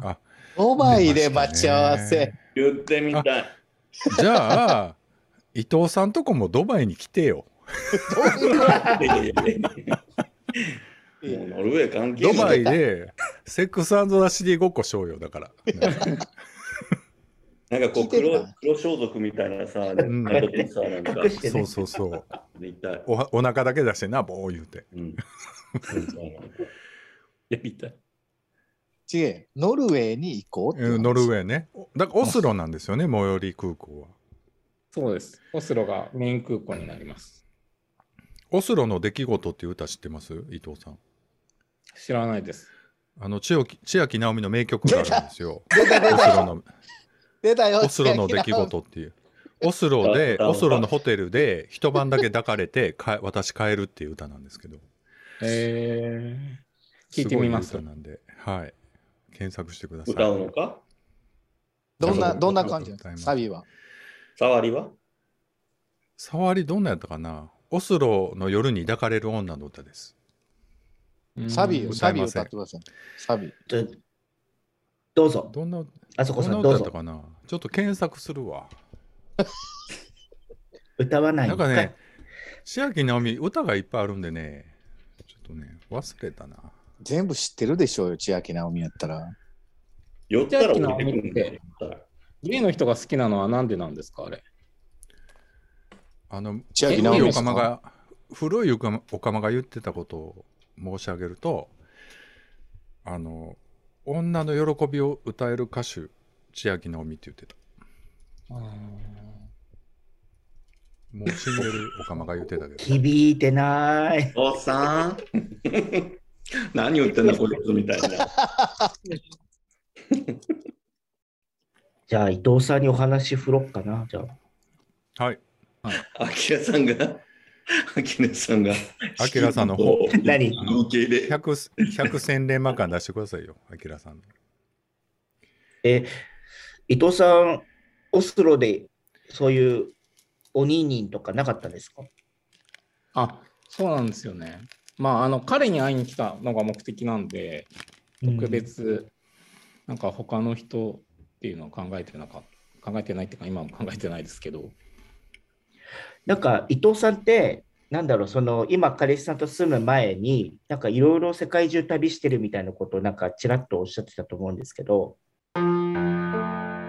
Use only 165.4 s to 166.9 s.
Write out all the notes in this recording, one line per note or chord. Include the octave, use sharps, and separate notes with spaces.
F3
F2
A3